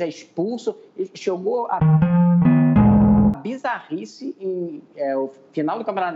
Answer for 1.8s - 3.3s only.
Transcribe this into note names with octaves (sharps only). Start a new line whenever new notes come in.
D#3
F3
D#3 B3
A1 D2 A#2 G#3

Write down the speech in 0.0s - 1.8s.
é expulso. Chegou a